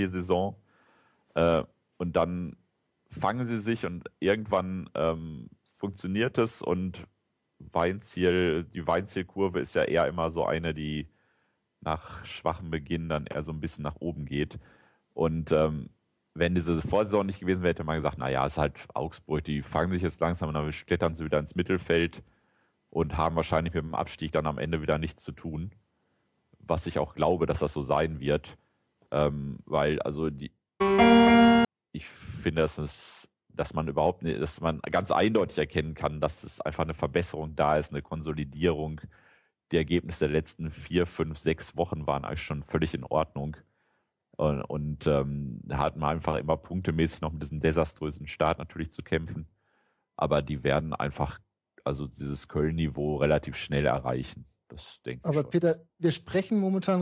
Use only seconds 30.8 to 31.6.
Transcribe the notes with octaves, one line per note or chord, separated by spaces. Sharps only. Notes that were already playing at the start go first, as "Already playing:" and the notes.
Already playing: G3 C#6
A#3
A#3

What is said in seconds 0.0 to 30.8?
die Saison. Äh, und dann fangen sie sich und irgendwann ähm, funktioniert es und Weinziel, die Weinzielkurve ist ja eher immer so eine, die nach schwachem Beginn dann eher so ein bisschen nach oben geht. Und ähm, wenn diese Vorsaison nicht gewesen wäre, hätte man gesagt, na ja, ist halt Augsburg, die fangen sich jetzt langsam und dann klettern sie wieder ins Mittelfeld und haben wahrscheinlich mit dem Abstieg dann am Ende wieder nichts zu tun. Was ich auch glaube, dass das so sein wird. Ähm, weil, also die,